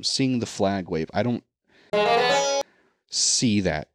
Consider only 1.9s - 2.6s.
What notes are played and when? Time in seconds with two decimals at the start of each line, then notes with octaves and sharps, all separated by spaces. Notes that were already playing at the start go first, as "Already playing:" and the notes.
1.93 G#3
2.06 A#3
2.17 B3
2.29 C#4